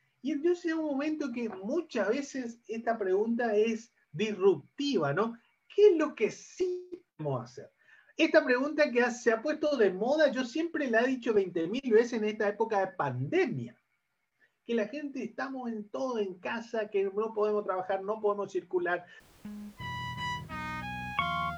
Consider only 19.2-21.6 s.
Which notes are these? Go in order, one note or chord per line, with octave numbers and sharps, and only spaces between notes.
G#3
E1 F#2 B5
D#1 G2 C3 B5
B1 E2 D#4
G#5
D#2 F3 F5 C6 C#6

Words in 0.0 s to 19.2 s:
Y entonces es un momento que muchas veces esta pregunta es disruptiva, ¿no? ¿Qué es lo que sí podemos hacer? Esta pregunta que se ha puesto de moda, yo siempre la he dicho 20.000 veces en esta época de pandemia, que la gente estamos en todo en casa, que no podemos trabajar, no podemos circular,